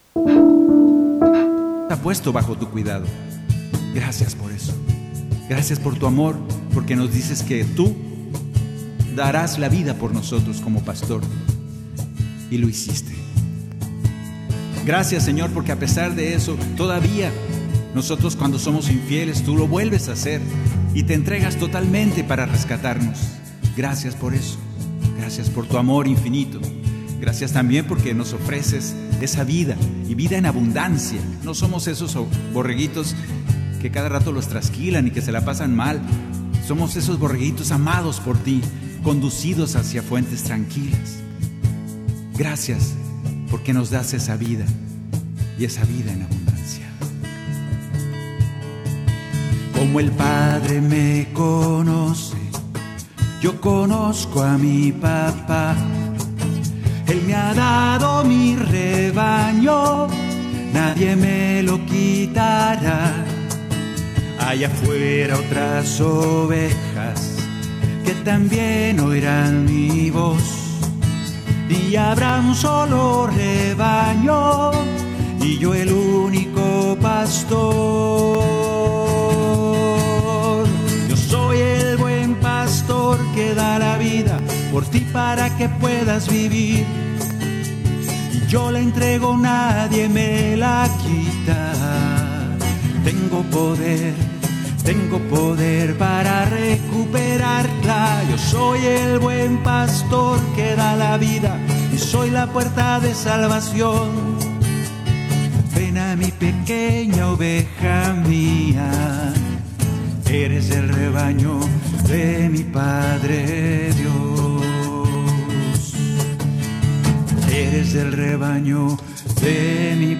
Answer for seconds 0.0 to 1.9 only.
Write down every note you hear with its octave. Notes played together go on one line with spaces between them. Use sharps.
E4
D4
E4
D4
E4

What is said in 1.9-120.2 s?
ha puesto bajo tu cuidado. Gracias por eso. Gracias por tu amor, porque nos dices que tú darás la vida por nosotros como pastor. Y lo hiciste. Gracias Señor, porque a pesar de eso, todavía nosotros cuando somos infieles, tú lo vuelves a hacer y te entregas totalmente para rescatarnos. Gracias por eso. Gracias por tu amor infinito. Gracias también porque nos ofreces esa vida y vida en abundancia. No somos esos borreguitos que cada rato los trasquilan y que se la pasan mal. Somos esos borreguitos amados por ti, conducidos hacia fuentes tranquilas. Gracias porque nos das esa vida y esa vida en abundancia. Como el Padre me conoce, yo conozco a mi papá. Él me ha dado mi rebaño, nadie me lo quitará allá afuera otras ovejas que también oirán mi voz. Y habrá un solo rebaño y yo el único pastor. Yo soy el buen pastor que da la vida por ti para que puedas vivir. Yo la entrego, nadie me la quita. Tengo poder tengo poder para recuperarla. Yo soy el buen pastor que da la vida y soy la puerta de salvación. Ven a mi pequeña oveja mía. Eres el rebaño de mi Padre Dios. Eres el rebaño de mi